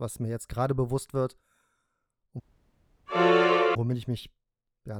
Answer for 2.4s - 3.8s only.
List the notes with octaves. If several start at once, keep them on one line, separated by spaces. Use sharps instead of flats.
F3 F4 F#4 A4 C#5 D5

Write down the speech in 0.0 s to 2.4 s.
was mir jetzt gerade bewusst wird und